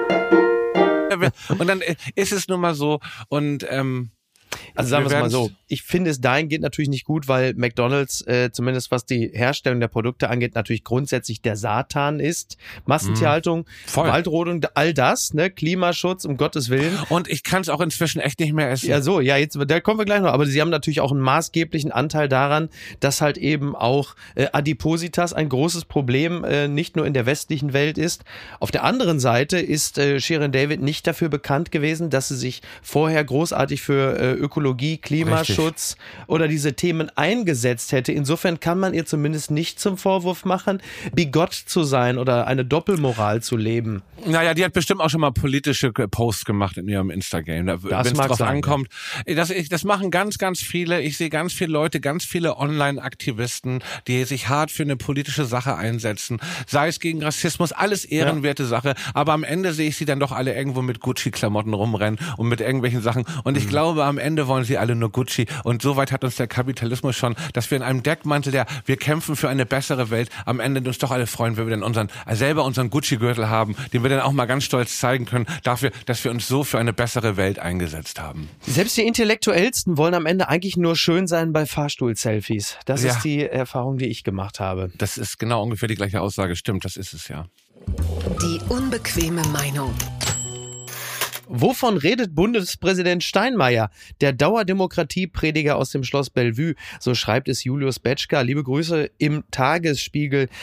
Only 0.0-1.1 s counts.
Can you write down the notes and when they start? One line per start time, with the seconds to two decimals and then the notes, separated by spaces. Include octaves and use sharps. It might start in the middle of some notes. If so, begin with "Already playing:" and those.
Already playing: F4 A#4
0.10 F5
0.31 F4 A#4
0.75 D#4 G4 A#4 F5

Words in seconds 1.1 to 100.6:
und dann ist es nun mal so und ähm, Also sagen wir es mal so. Ich finde es dahingehend natürlich nicht gut, weil McDonalds, äh, zumindest was die Herstellung der Produkte angeht, natürlich grundsätzlich der Satan ist. Massentierhaltung. Voll. Waldrodung, all das, ne? Klimaschutz, um Gottes Willen. Und ich kann es auch inzwischen echt nicht mehr essen. Ja, so, ja, jetzt, da kommen wir gleich noch. Aber sie haben natürlich auch einen maßgeblichen Anteil daran, dass halt eben auch äh, Adipositas ein großes Problem äh, nicht nur in der westlichen Welt ist. Auf der anderen Seite ist äh, Sharon David nicht dafür bekannt gewesen, dass sie sich vorher großartig für äh, Ökologie, Klimaschutz oder diese Themen eingesetzt hätte. Insofern kann man ihr zumindest nicht zum Vorwurf machen, bigott zu sein oder eine Doppelmoral zu leben. Naja, die hat bestimmt auch schon mal politische Posts gemacht in ihrem Instagram. Wenn es drauf sein, ankommt. Das, ich, das machen ganz, ganz viele. Ich sehe ganz viele Leute, ganz viele Online-Aktivisten, die sich hart für eine politische Sache einsetzen. Sei es gegen Rassismus, alles ehrenwerte Sache. Aber am Ende sehe ich sie dann doch alle irgendwo mit Gucci-Klamotten rumrennen und mit irgendwelchen Sachen. Und Mhm. ich glaube, am Ende wollen sie alle nur Gucci. Und so weit hat uns der Kapitalismus schon, dass wir in einem Deckmantel der, wir kämpfen für eine bessere Welt, am Ende uns doch alle freuen, wenn wir dann unseren, selber unseren Gucci-Gürtel haben, den wir dann auch mal ganz stolz zeigen können, dafür, dass wir uns so für eine bessere Welt eingesetzt haben. Selbst die Intellektuellsten wollen am Ende eigentlich nur schön sein bei Fahrstuhl-Selfies. Das Ja. ist die Erfahrung, die ich gemacht habe. Das ist genau ungefähr die gleiche Aussage. Stimmt, das ist es ja. Die unbequeme Meinung. Wovon redet Bundespräsident Steinmeier, der Dauerdemokratieprediger aus dem Schloss Bellevue? So schreibt es Julius Betschka. Liebe Grüße im Tagesspiegel.